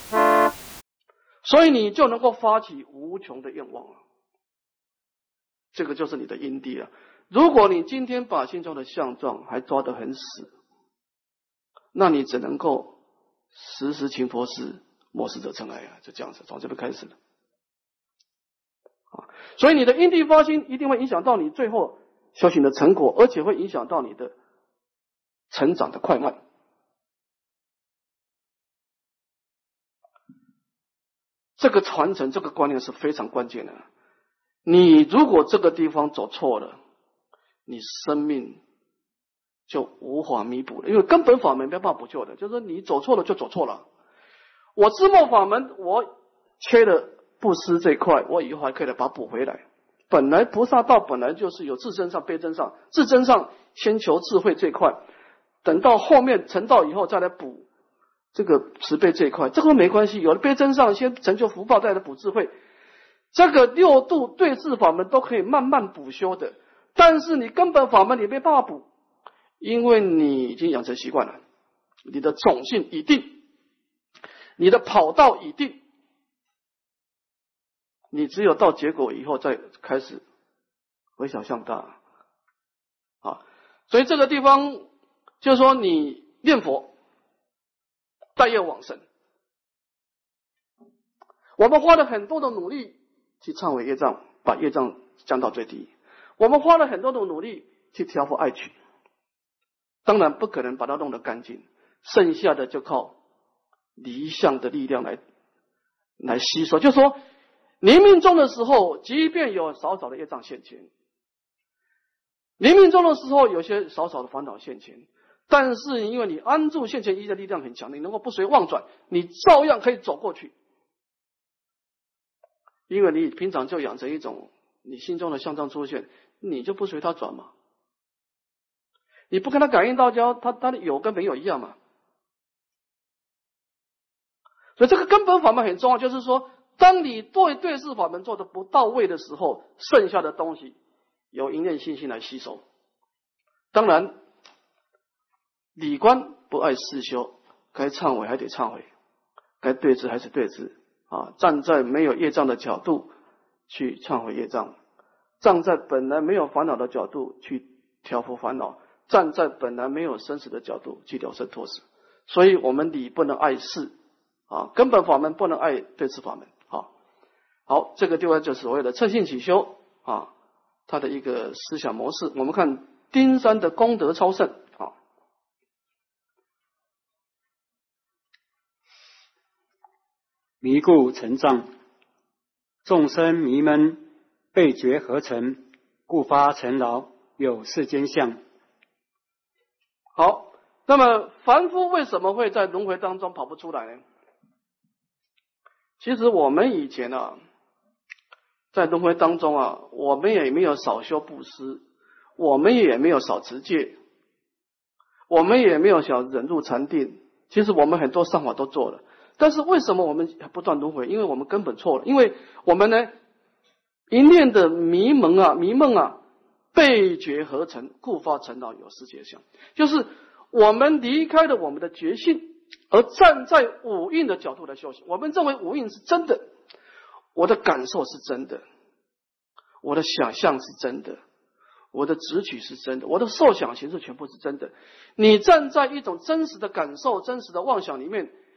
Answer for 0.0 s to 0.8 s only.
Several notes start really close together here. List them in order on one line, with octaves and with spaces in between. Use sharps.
A3 F4 D4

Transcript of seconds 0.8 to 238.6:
所以你就能够发起无穷的愿望了。这个就是你的因地了。如果你今天把心中的相状还抓得很死，那你只能够时时勤佛事，莫使者尘埃啊！就这样子，从这边开始了啊。所以你的因地发心一定会影响到你最后修行的成果，而且会影响到你的成长的快慢。这个传承，这个观念是非常关键的。你如果这个地方走错了，你生命就无法弥补了，因为根本法门没办法补救的。就是说，你走错了就走错了。我自末法门，我缺了布施这一块，我以后还可以来把它补回来。本来菩萨道本来就是有自身上、悲真上、自真上先求智慧这一块，等到后面成道以后再来补这个慈悲这一块，这个没关系。有了悲真上，先成就福报，再来补智慧。这个六度对治法门都可以慢慢补修的，但是你根本法门你没办法补，因为你已经养成习惯了，你的种性已定，你的跑道已定，你只有到结果以后再开始微小向大啊，所以这个地方就是说你念佛，待业往生，我们花了很多的努力。去忏悔业障，把业障降到最低。我们花了很多的努力去调伏爱取，当然不可能把它弄得干净，剩下的就靠离相的力量来来吸收。就说临命中的时候，即便有少少的业障现前，临命中的时候有些少少的烦恼现前，但是因为你安住现前一的力量很强，你能够不随妄转，你照样可以走过去。因为你平常就养成一种，你心中的相状出现，你就不随他转嘛。你不跟他感应道交，他他的有跟没有一样嘛。所以这个根本法门很重要，就是说，当你对对视法门做的不到位的时候，剩下的东西由因念信心来吸收。当然，理观不爱世修，该忏悔还得忏悔，该对峙还是对峙。啊，站在没有业障的角度去忏悔业障，站在本来没有烦恼的角度去调伏烦恼，站在本来没有生死的角度去了生脱死。所以，我们理不能爱事啊，根本法门不能爱对治法门。啊，好，这个地方就所谓的彻性起修啊，它的一个思想模式。我们看丁山的功德超胜啊。迷故成障，众生迷闷，被觉合成，故发尘劳，有世间相。好，那么凡夫为什么会在轮回当中跑不出来呢？其实我们以前啊，在轮回当中啊，我们也没有少修布施，我们也没有少持戒，我们也没有少忍辱禅定。其实我们很多善法都做了。但是为什么我们不断轮回？因为我们根本错了。因为我们呢，一念的迷蒙啊、迷梦啊，被觉合成，故发成道有世界相。就是我们离开了我们的觉性，而站在五蕴的角度来修行。我们认为五蕴是真的，我的感受是真的，我的想象是真的，我的直取是真的，我的受想行识全部是真的。你站在一种真实的感受、真实的妄想里面。